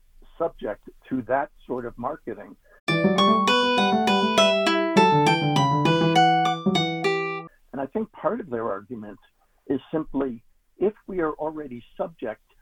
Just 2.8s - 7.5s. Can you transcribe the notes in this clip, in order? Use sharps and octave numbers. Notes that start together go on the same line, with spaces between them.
E3 D5
F#3
G3 C#6
A3
G3
B3 B4
B3
G3 F#5
A3
G3 B4
A3
G3 E5
E4
F#3 A4
D3
E3 G5
D3
C#3 B5
D3
E3 B4
E3
F#5
D6
F#3
E3 F#5
G4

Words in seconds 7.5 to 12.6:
And I think part of their argument is simply if we are already subject